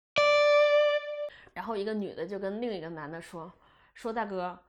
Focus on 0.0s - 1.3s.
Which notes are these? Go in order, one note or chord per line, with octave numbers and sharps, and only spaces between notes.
D5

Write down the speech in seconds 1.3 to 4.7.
然后一个女的就跟另一个男的说说大哥。